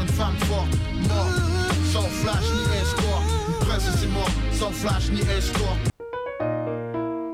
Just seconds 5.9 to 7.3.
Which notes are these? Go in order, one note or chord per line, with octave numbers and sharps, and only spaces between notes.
A#4
B4
C#5
A#2 D#4 D#5
A#3
E4